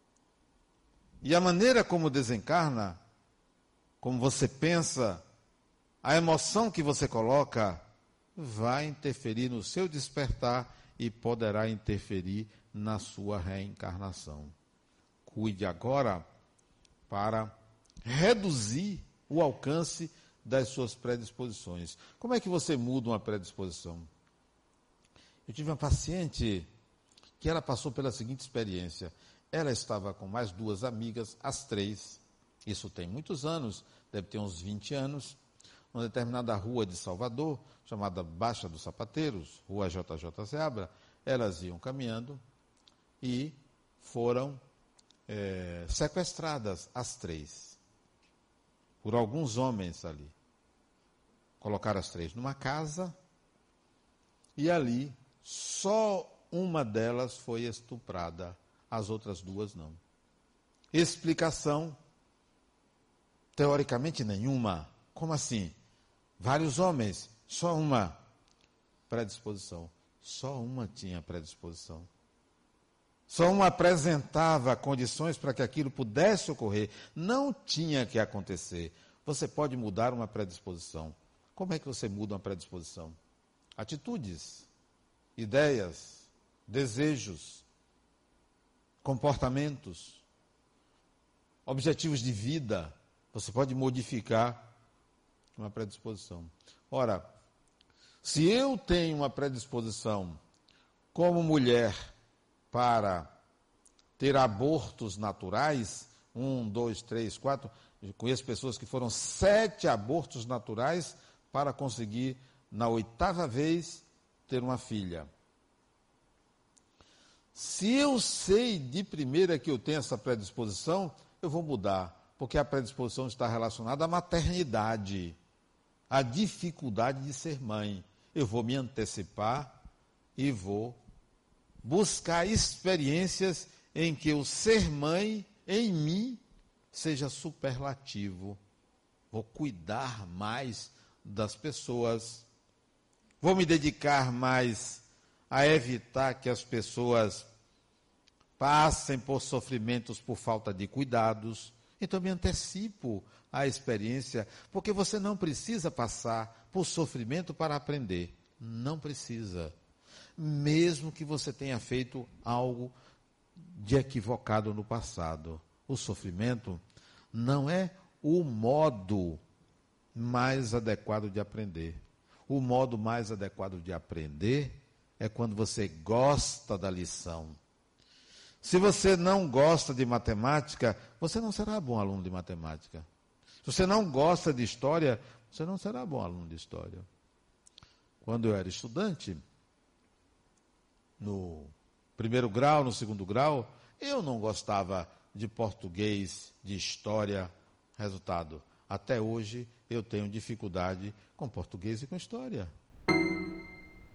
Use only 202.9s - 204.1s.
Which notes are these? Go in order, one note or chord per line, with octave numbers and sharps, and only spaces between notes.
F2 D#3 F#3 E4 C7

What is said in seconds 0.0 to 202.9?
E a maneira como desencarna, como você pensa, a emoção que você coloca, vai interferir no seu despertar e poderá interferir na sua reencarnação. Cuide agora para reduzir o alcance das suas predisposições. Como é que você muda uma predisposição? Eu tive uma paciente que ela passou pela seguinte experiência. Ela estava com mais duas amigas, as três, isso tem muitos anos, deve ter uns 20 anos, numa determinada rua de Salvador, chamada Baixa dos Sapateiros, Rua JJ Seabra, elas iam caminhando e foram é, sequestradas, as três, por alguns homens ali. Colocaram as três numa casa e ali só uma delas foi estuprada as outras duas não. Explicação, teoricamente nenhuma. Como assim? Vários homens, só uma predisposição. Só uma tinha predisposição. Só uma apresentava condições para que aquilo pudesse ocorrer. Não tinha que acontecer. Você pode mudar uma predisposição. Como é que você muda uma predisposição? Atitudes, ideias, desejos, comportamentos, objetivos de vida, você pode modificar uma predisposição. Ora, se eu tenho uma predisposição como mulher para ter abortos naturais, um, dois, três, quatro, conheço pessoas que foram sete abortos naturais para conseguir na oitava vez, ter uma filha. Se eu sei de primeira que eu tenho essa predisposição, eu vou mudar, porque a predisposição está relacionada à maternidade, à dificuldade de ser mãe. Eu vou me antecipar e vou buscar experiências em que o ser mãe em mim seja superlativo. Vou cuidar mais das pessoas. Vou me dedicar mais a evitar que as pessoas passem por sofrimentos por falta de cuidados. Então me antecipo à experiência, porque você não precisa passar por sofrimento para aprender. Não precisa. Mesmo que você tenha feito algo de equivocado no passado. O sofrimento não é o modo mais adequado de aprender. O modo mais adequado de aprender é quando você gosta da lição. Se você não gosta de matemática, você não será bom aluno de matemática. Se você não gosta de história, você não será bom aluno de história. Quando eu era estudante, no primeiro grau, no segundo grau, eu não gostava de português, de história. Resultado, até hoje eu tenho dificuldade com português e com história.